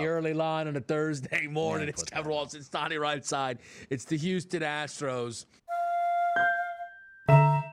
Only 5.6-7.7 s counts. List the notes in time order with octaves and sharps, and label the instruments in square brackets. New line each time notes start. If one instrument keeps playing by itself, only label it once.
[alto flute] F5
[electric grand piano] G6
[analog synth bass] D3 [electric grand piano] E5 E7 [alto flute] A#5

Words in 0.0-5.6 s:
early line on a Thursday morning. Yeah, it's Kevin. Walsh. It's Donnie right side. It's the Houston Astros.